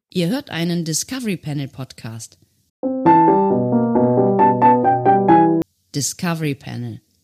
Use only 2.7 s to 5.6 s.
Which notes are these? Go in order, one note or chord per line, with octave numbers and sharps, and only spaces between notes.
C4
E3 A5
G3
B2
A#3
B2
G3
B2 A5
B3 A5
B2 G5
G3 G5
E3 G#5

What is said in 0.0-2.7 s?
Ihr hört einen Discovery Panel Podcast.